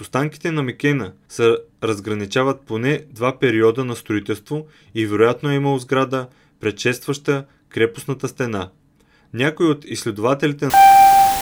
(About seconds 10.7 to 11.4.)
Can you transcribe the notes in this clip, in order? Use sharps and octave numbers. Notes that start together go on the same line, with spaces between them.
G5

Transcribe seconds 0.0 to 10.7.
останките на Микена се разграничават поне два периода на строителство и вероятно е имал сграда, предшестваща крепостната стена. Някои от изследователите